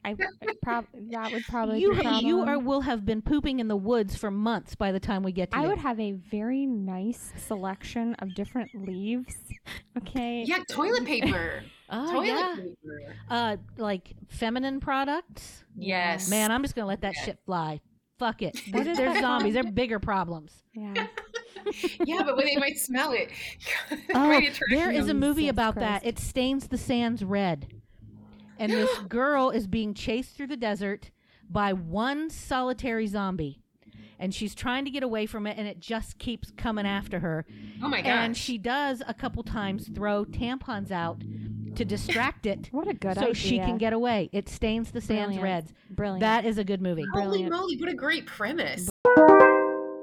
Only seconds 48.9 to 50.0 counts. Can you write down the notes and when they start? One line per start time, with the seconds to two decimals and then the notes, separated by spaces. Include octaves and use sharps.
49.05 B4
49.17 D#4
49.28 G4
49.40 C5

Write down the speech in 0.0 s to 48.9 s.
I prob- that would probably. you be you are will have been pooping in the woods for months by the time we get to I you. would have a very nice selection of different leaves. Okay. yeah, toilet paper. oh toilet yeah, paper. uh, like feminine products. Yes. Man, I'm just gonna let that shit fly. Fuck it. What They're, is they're that zombies. They're bigger problems. Yeah. yeah, but when they might smell it. Oh, there is a movie Jesus about Christ. that. It stains the sands red. And this girl is being chased through the desert by one solitary zombie. And she's trying to get away from it, and it just keeps coming after her. Oh my gosh. And she does a couple times throw tampons out to distract it What a good so idea. she can get away. It stains the sands Brilliant. reds. Brilliant. That is a good movie. Holy brilliant. moly, what a great premise.